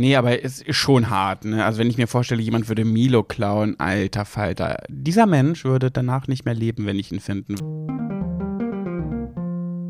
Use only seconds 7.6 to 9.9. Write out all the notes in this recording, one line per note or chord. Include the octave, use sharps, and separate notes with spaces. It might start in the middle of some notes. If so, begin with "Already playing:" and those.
Already playing: D#3
C4
A#3
G3
D#2 F3
G3
A#3
G3
F3
C2 A#2 D#3
A#3
F3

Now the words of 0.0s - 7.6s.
Nee, aber es ist schon hart. Ne? Also wenn ich mir vorstelle, jemand würde Milo klauen, alter Falter. Dieser Mensch würde danach nicht mehr leben, wenn ich ihn finden